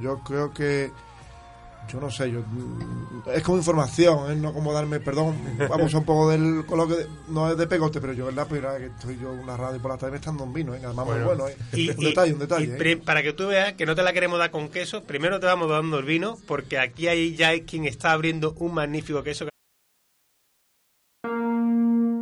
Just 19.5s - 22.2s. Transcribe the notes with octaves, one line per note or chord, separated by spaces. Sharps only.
A#3